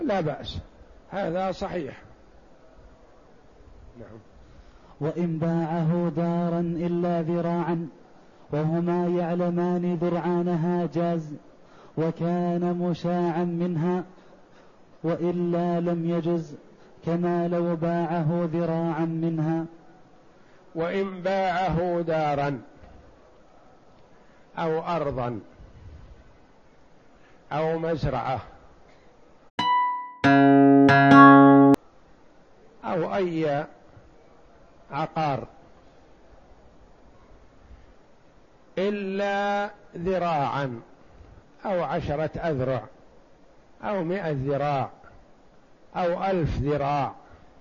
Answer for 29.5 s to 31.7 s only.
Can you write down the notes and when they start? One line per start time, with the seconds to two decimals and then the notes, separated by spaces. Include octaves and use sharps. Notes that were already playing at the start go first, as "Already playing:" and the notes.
29.59 B5
30.24 C#3
30.89 C#3
31.11 C#4